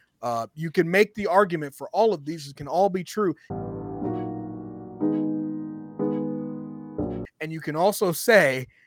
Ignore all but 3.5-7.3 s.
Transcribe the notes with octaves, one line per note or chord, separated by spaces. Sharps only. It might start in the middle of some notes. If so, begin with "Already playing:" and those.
Already playing: A1 G2 D3 G3 B3
A#2 F#3 A#3 D#4 F#4
D#3 G#3 B3 D#4
D#3 G#3 B3
A#1 A#2 F#3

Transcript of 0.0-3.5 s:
Uh, you can make the argument for all of these. It can all be true,